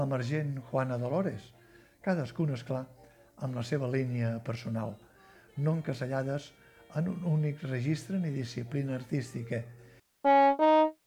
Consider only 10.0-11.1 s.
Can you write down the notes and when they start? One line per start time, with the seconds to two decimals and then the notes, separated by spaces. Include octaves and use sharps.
10.25 C#4
10.59 D#4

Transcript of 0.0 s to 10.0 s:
l'emergent Juana Dolores, cadascuna, és clar, amb la seva línia personal, no encasellades en un únic registre ni disciplina artística,